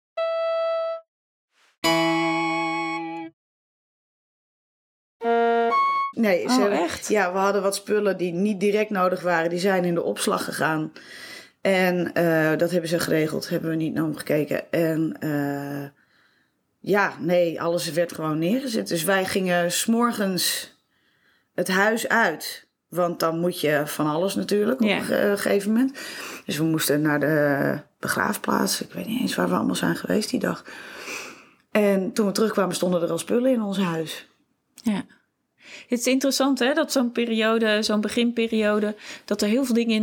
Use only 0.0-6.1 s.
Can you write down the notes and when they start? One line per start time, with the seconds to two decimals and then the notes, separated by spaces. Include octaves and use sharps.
0.18 E5
1.84 E3 E4 B4 G#5 B5 C#6
5.23 A#3
5.73 C#6